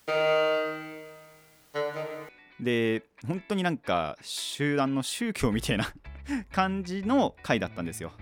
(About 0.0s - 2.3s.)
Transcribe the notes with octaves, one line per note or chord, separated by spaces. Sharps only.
D#3
D3
D#3